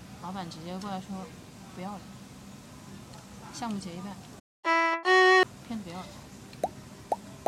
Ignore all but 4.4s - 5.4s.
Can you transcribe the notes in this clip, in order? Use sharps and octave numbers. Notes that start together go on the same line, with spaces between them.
E4
F#4